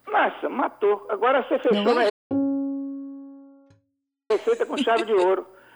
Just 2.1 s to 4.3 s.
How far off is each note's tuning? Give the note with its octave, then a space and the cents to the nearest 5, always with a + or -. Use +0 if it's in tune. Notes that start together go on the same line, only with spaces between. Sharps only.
C#4 -10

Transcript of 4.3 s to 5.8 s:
receita com chave de ouro.